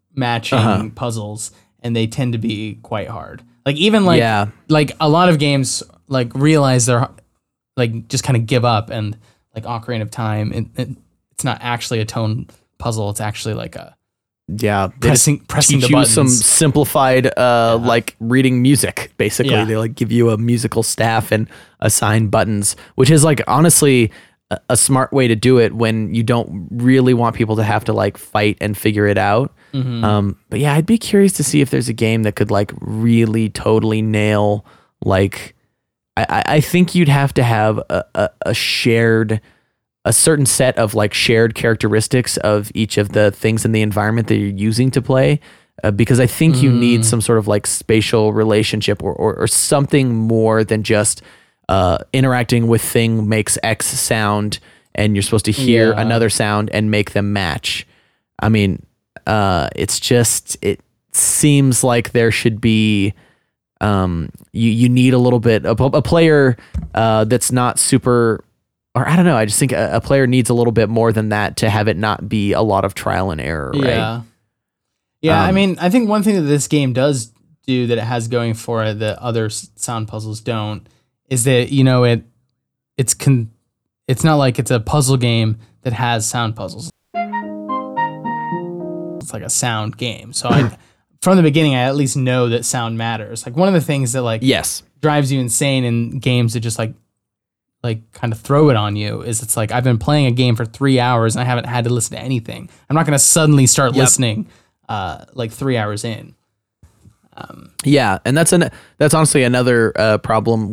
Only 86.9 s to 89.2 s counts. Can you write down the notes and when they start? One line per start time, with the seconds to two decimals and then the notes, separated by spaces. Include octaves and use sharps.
87.14 G#3 F5
87.32 A#5
87.42 D#4
87.69 C4 C6
87.97 D#3 A#5
88.24 A#3 A#5
88.52 F3
88.80 D#4